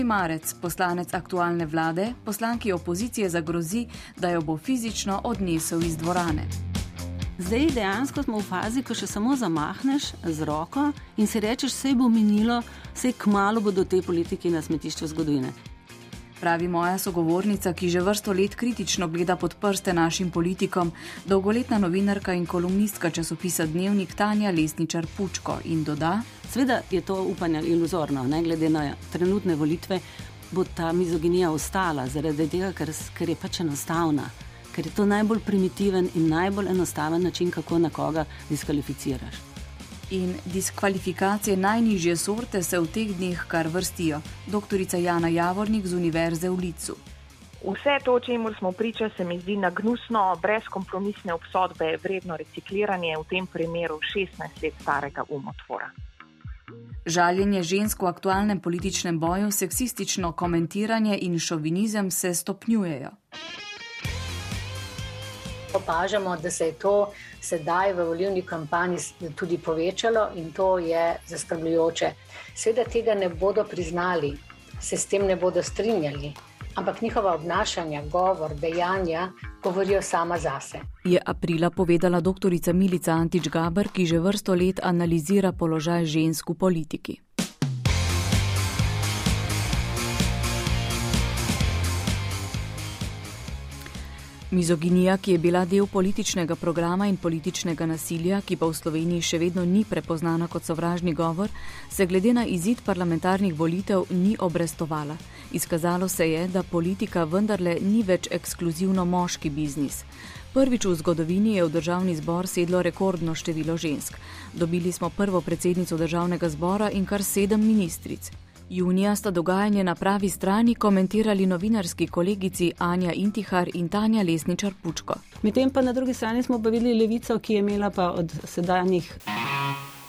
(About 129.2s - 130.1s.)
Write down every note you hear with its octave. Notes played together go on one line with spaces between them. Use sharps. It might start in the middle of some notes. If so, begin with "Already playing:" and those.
G#2
A#2
C#3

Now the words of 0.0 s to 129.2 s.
marec poslanec aktualne vlade poslanki opozicije zagrozi, da jo bo fizično odnesel iz dvorane. Zdaj dejansko smo v fazi, ko še samo zamahneš z roko in si rečeš, vse bo minilo, vse kmalo bodo te politiki na smetišču zgodovine. Pravi moja sogovornica, ki že vrsto let kritično gleda pod prste našim politikom, dolgoletna novinarka in kolumnistka časopisa Dnevnik Tanja Lesničar Pučko. In doda: Sveda je to upanje iluzorno, ne glede na trenutne volitve, bo ta mizoginija ostala zaradi tega, ker, ker je pač enostavna, ker je to najbolj primitiven in najbolj enostaven način, kako nekoga diskvalificiraš in diskvalifikacije najnižje sorte se v teh dneh kar vrstijo. Doktorica Jana Javornik z Univerze v Licu. Vse to, čemu smo priča, se mi zdi nagnusno, brezkompromisne obsodbe, vredno recikliranje, v tem primeru 16 let starega umotvora. Žaljenje žensk v aktualnem političnem boju, seksistično komentiranje in šovinizem se stopnjujejo opažamo, da se je to sedaj v volilni kampanji tudi povečalo in to je zaskrbljujoče. Seveda tega ne bodo priznali, se s tem ne bodo strinjali, ampak njihova obnašanja, govor, dejanja govorijo sama zase. Je aprila povedala dr. Milica Antič Gaber, ki že vrsto let analizira položaj žensk v politiki. Mizoginija, ki je bila del političnega programa in političnega nasilja, ki pa v Sloveniji še vedno ni prepoznana kot sovražni govor, se glede na izid parlamentarnih volitev ni obrestovala. Izkazalo se je, da politika vendarle ni več ekskluzivno moški biznis. Prvič v zgodovini je v državni zbor sedlo rekordno število žensk. Dobili smo prvo predsednico državnega zbora in kar sedem ministric. Junija sta dogajanje na pravi strani komentirali novinarski kolegici Anja Intihar in Tanja Lesničar Pučko. Medtem pa na drugi strani smo pa videli levico, ki je imela pa od sedanjih